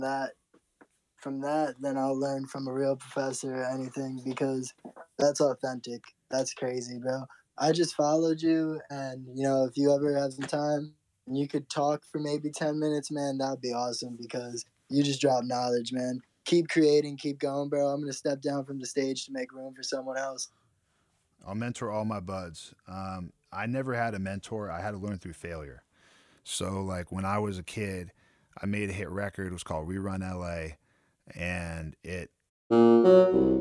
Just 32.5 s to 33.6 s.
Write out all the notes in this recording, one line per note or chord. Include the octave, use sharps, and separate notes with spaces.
A#2
F#3
C2